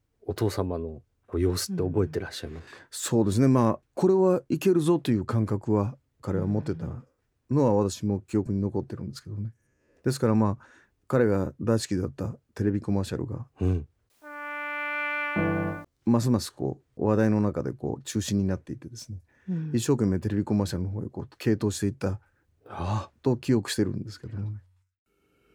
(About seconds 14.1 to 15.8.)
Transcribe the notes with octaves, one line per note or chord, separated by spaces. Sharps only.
D4
G1 E3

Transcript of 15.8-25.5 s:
ますますこう、話題の中でこう、中心になっていってですね、うん一生懸命テレビコマーシャルの方へこう、傾倒していったあと記憶してるんですけどもね。